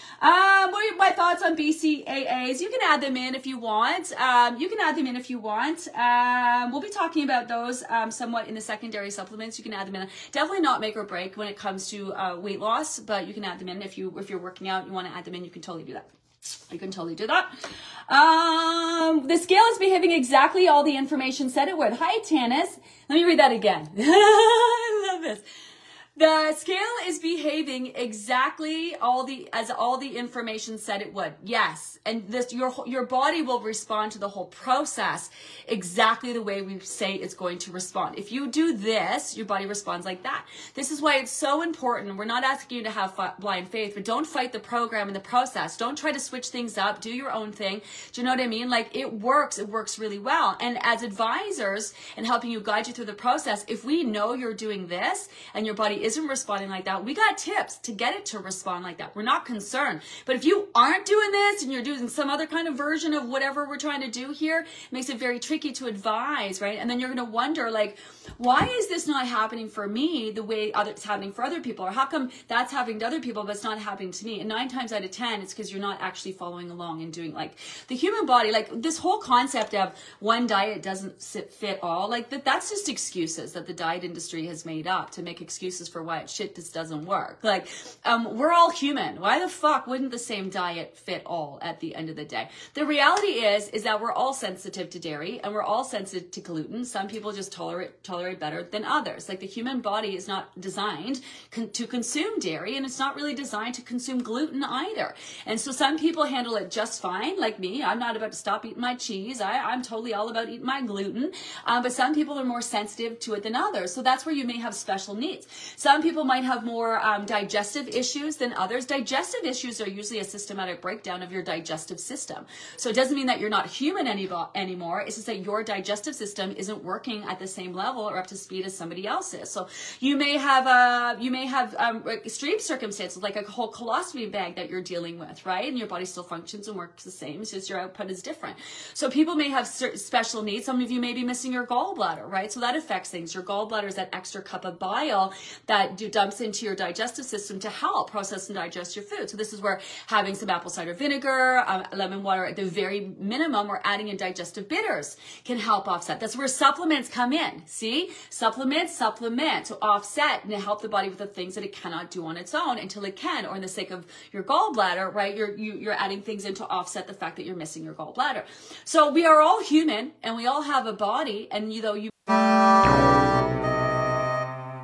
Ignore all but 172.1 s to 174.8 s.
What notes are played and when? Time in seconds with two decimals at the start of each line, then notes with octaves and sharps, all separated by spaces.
172.29 G3 A3 G4
172.84 B1 C#3
173.33 C3
173.63 D#5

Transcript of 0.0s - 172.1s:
Um, what are my thoughts on BCAAs? You can add them in if you want. Um, you can add them in if you want. Um, we'll be talking about those um, somewhat in the secondary supplements. You can add them in. Definitely not make or break when it comes to uh, weight loss, but you can add them in if you if you're working out. You want to add them in. You can totally do that. You can totally do that. Um, the scale is behaving exactly all the information said it would. Hi, Tanis. Let me read that again. I love this. The scale is behaving exactly all the as all the information said it would. Yes, and this your your body will respond to the whole process exactly the way we say it's going to respond. If you do this, your body responds like that. This is why it's so important. We're not asking you to have blind faith, but don't fight the program and the process. Don't try to switch things up. Do your own thing. Do you know what I mean? Like it works. It works really well. And as advisors and helping you guide you through the process, if we know you're doing this and your body isn't responding like that, we got tips to get it to respond like that. We're not concerned. But if you aren't doing this and you're doing some other kind of version of whatever we're trying to do here, it makes it very tricky to advise, right? And then you're going to wonder, like, why is this not happening for me the way other, it's happening for other people? Or how come that's happening to other people, but it's not happening to me? And nine times out of 10, it's because you're not actually following along and doing like the human body, like this whole concept of one diet doesn't fit all, like that, that's just excuses that the diet industry has made up to make excuses for why shit just doesn't work. Like, um, we're all human. Why the fuck wouldn't the same diet fit all at the end of the day? The reality is, is that we're all sensitive to dairy and we're all sensitive to gluten. Some people just tolerate, tolerate better than others. Like the human body is not designed con- to consume dairy and it's not really designed to consume gluten either. And so some people handle it just fine, like me. I'm not about to stop eating my cheese. I, I'm totally all about eating my gluten. Um, but some people are more sensitive to it than others. So that's where you may have special needs. Some people might have more um, digestive issues than others. Digestive issues are usually a systematic breakdown of your digestive system. So it doesn't mean that you're not human any- anymore. It's just that your digestive system isn't working at the same level or up to speed as somebody else's. So you may have a uh, you may have um, extreme circumstances like a whole colostomy bag that you're dealing with, right? And your body still functions and works the same. It's just your output is different. So people may have special needs. Some of you may be missing your gallbladder, right? So that affects things. Your gallbladder is that extra cup of bile that dumps into your digestive system to help process and digest your food. So this is where having some apple cider vinegar, um, lemon water at the very minimum, or adding in digestive bitters can help offset. That's where supplements come in. See, supplement, supplement to offset and to help the body with the things that it cannot do on its own until it can, or in the sake of your gallbladder, right? You're you, are you are adding things in to offset the fact that you're missing your gallbladder. So we are all human, and we all have a body, and you know you